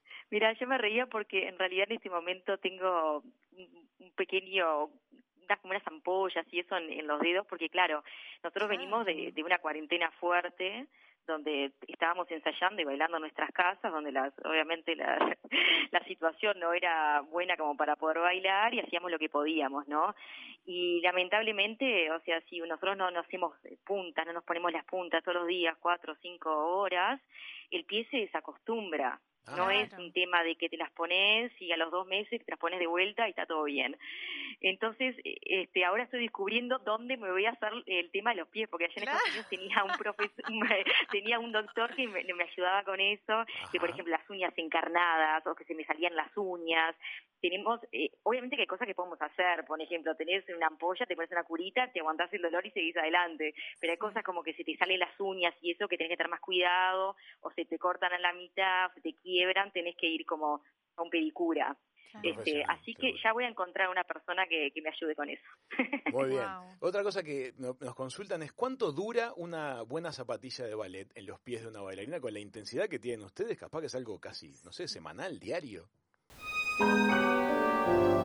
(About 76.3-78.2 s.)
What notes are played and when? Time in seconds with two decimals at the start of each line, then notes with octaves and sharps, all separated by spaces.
76.43 D#6
76.80 G#3 B3 A#5 G6
77.09 F#3 G4 F#6 C#7
77.48 A3 A#3 D4
77.86 G1 F3 B3 E5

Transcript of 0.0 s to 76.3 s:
Mira, yo me reía porque en realidad en este momento tengo un pequeño unas como unas ampollas y eso en, los dedos, porque claro, nosotros venimos de, de, una cuarentena fuerte, donde estábamos ensayando y bailando en nuestras casas, donde las, obviamente la, la situación no era buena como para poder bailar y hacíamos lo que podíamos, ¿no? Y lamentablemente, o sea, si nosotros no nos hacemos puntas, no nos ponemos las puntas todos los días, cuatro o cinco horas, el pie se desacostumbra no es un tema de que te las pones y a los dos meses te las pones de vuelta y está todo bien. Entonces, e, este, ahora estoy descubriendo dónde me voy a hacer el tema de los pies, porque allá en Estados Unidos tenía un profesor, tenía un doctor que me, me ayudaba con eso, que por ejemplo las uñas encarnadas o que se me salían las uñas, tenemos, eh, obviamente que hay cosas que podemos hacer, por ejemplo, tenés una ampolla, te pones una curita, te aguantás el dolor y seguís adelante, pero hay cosas como que se te salen las uñas y eso que tenés que tener más cuidado, o se te cortan a la mitad, o se te quiebran, tenés que ir como a un pedicura. Este, así que ya voy a encontrar una persona que, me ayude con eso. Muy bien. Otra cosa que nos consultan es cuánto dura una buena zapatilla de ballet en los pies de una bailarina con la intensidad que tienen ustedes, capaz que es algo casi, no sé, semanal, diario.